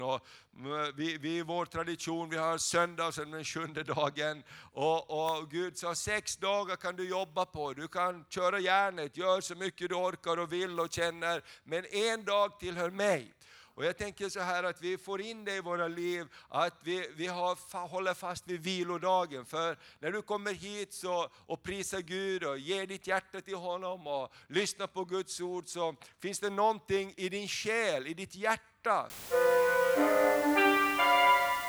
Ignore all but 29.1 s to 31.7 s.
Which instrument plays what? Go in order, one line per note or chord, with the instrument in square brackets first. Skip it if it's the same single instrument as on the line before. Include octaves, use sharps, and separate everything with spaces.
[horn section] F3 [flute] B4
[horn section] G#2 [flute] D4
[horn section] G4
[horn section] C#5 D5 F5 [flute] B5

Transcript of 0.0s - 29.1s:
Och vi, vi i vår tradition, vi har söndag som den sjunde dagen. Och, och Gud sa, sex dagar kan du jobba på, du kan köra järnet, gör så mycket du orkar och vill och känner, men en dag tillhör mig. Och jag tänker så här att vi får in det i våra liv, att vi, vi har, håller fast vid vilodagen. För när du kommer hit så, och prisar Gud och ger ditt hjärta till honom och lyssnar på Guds ord så finns det någonting i din själ, i ditt hjärta